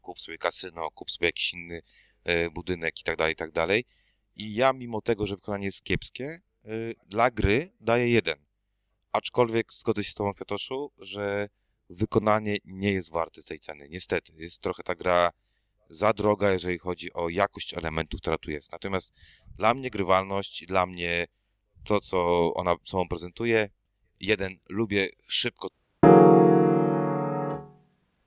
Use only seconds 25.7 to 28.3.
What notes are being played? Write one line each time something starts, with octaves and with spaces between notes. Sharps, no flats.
D3 E3 F#3 A#3 F#4 G#4